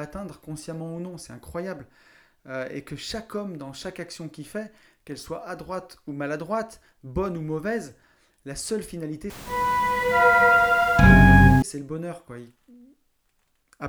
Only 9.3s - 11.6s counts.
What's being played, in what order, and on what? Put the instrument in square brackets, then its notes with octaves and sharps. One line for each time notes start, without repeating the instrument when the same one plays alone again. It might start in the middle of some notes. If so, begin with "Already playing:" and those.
[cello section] B4
[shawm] F5
[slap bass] F#1 [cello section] C3 [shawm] G#5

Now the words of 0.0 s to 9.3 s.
atteindre, consciemment ou non. C'est incroyable. Euh, et que chaque homme, dans chaque action qu'il fait, qu'elle soit à droite ou maladroite, bonne ou mauvaise, la seule finalité,